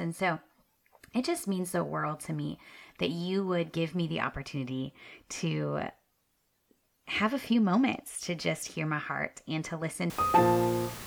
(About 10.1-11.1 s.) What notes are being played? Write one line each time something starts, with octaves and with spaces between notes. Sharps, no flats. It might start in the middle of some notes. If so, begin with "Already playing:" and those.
D#6
A#2 F3 A5